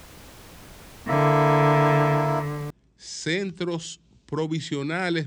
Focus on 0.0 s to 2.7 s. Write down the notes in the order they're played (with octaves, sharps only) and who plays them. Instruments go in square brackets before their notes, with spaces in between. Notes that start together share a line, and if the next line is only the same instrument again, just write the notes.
[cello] D3 [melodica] A#3 E4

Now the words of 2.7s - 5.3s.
centros provisionales